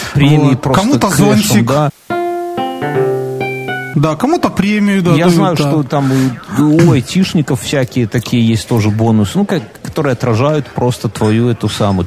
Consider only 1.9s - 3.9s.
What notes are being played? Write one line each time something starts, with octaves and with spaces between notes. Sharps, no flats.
F4
C4
D3
C3
G5
F#5